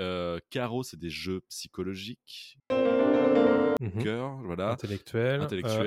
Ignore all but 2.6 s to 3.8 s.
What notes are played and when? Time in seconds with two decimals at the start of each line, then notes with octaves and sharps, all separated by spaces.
2.70 A#2 C4
2.85 A#3
2.99 C3 D4
3.14 D3 C4
3.24 C4
3.35 A#3
3.47 A#3